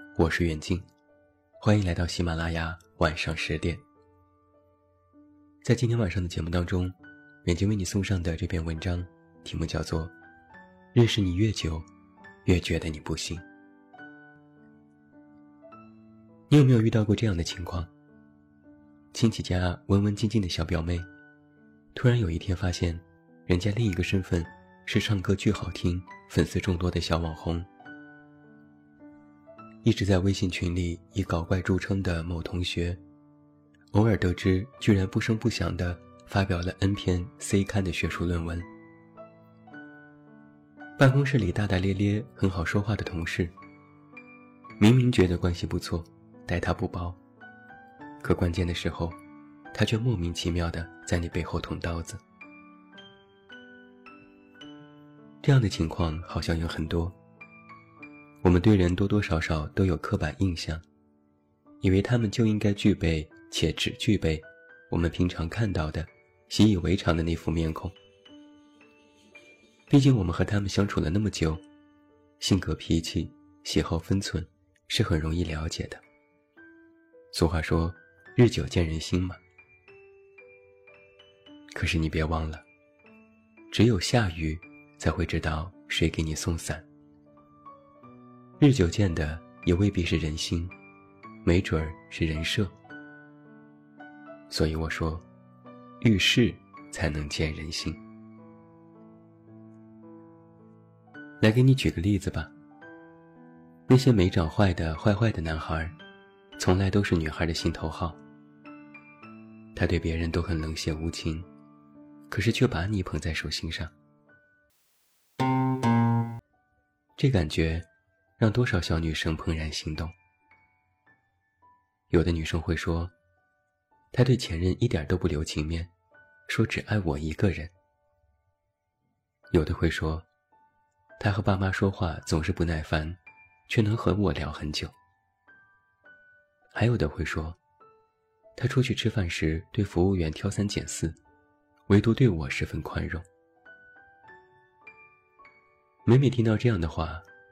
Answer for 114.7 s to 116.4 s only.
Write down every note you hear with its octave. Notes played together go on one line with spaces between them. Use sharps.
C3
A#2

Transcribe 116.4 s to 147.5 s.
这感觉，让多少小女生怦然心动。有的女生会说，他对前任一点都不留情面，说只爱我一个人。有的会说，他和爸妈说话总是不耐烦，却能和我聊很久。还有的会说，他出去吃饭时对服务员挑三拣四。唯独对我十分宽容。每每听到这样的话，